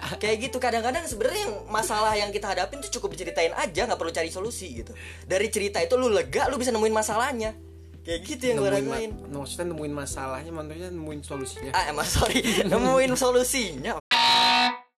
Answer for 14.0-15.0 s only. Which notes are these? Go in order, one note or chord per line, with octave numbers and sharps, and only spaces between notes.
B3 A#5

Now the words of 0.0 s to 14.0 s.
Kayak gitu kadang-kadang sebenarnya yang masalah yang kita hadapin tuh cukup diceritain aja nggak perlu cari solusi gitu. Dari cerita itu lu lega lu bisa nemuin masalahnya. Kayak gitu yang gue rasain ma- maksudnya nemuin masalahnya maksudnya nemuin solusinya? Ah emang sorry. Nemuin solusinya